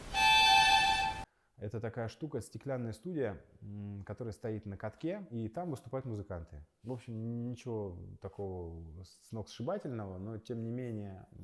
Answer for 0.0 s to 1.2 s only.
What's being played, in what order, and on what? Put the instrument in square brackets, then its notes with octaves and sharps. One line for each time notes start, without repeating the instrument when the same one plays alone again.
[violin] G5 A5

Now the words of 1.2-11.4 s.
Это такая штука, стеклянная студия, которая стоит на катке, и там выступают музыканты. В общем, ничего такого сногсшибательного, но тем не менее,